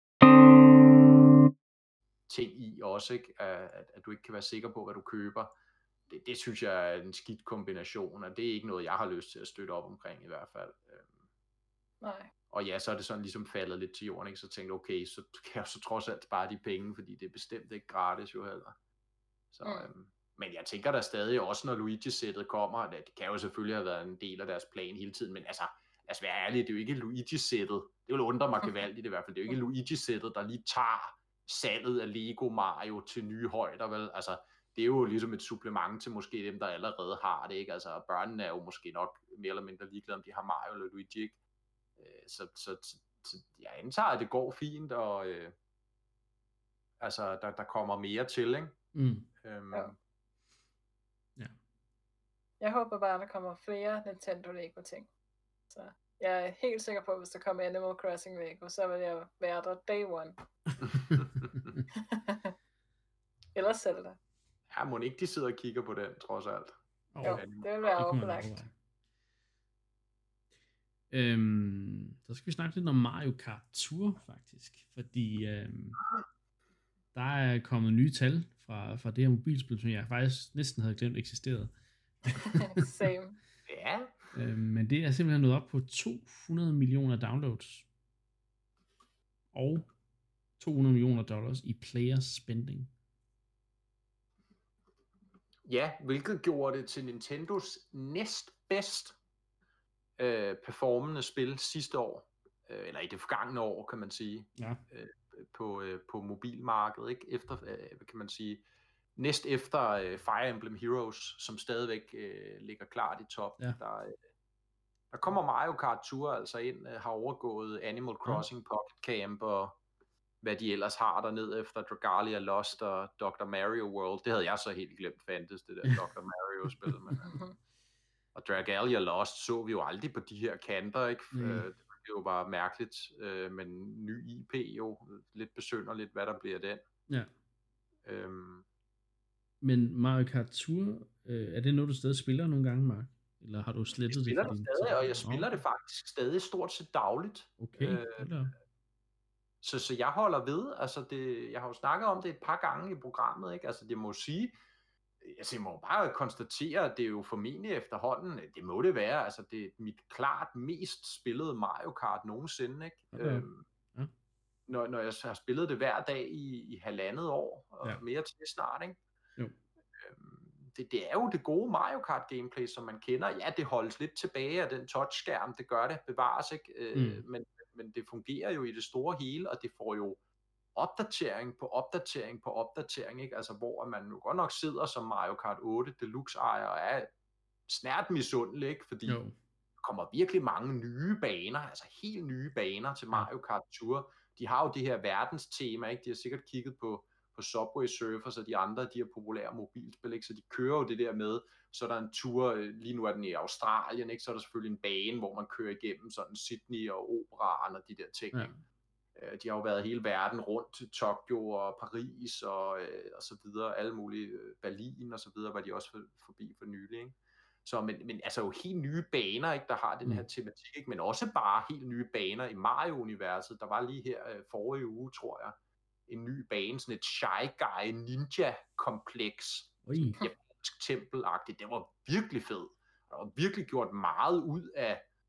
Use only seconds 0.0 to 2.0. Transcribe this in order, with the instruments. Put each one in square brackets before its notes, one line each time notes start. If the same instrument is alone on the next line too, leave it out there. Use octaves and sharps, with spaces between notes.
[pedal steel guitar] D3 C4 D#6